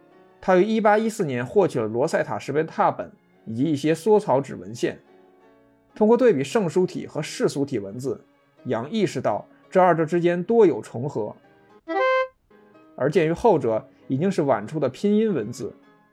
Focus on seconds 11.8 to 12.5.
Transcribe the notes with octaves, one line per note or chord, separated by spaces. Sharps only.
E4
G4
C5